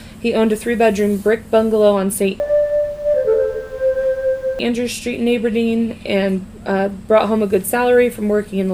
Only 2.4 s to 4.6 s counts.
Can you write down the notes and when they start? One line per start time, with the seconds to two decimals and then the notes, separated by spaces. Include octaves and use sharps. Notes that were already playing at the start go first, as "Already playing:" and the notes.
Already playing: D5
3.04 D5
3.15 C5
3.26 A4
3.37 C5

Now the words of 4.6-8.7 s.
Andrews Street in Aberdeen, and uh, brought home a good salary from working in the